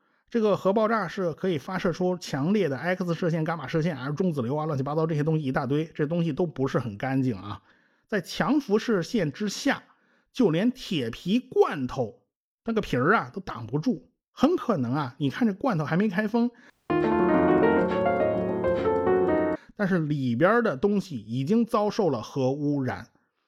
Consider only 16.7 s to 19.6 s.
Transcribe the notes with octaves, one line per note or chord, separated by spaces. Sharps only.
D#3 F4
A3
F4
F#3
D#4
F2 F4
D#3 F#4
A3 A#4
F#3 C5
A2 C#5
C4 F5
A2 D#5
F#3
A2
F3 C5
F#2
A4
C4
F#2 F#4
F3
D#4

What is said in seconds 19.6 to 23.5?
但是里边的东西已经遭受了核污染。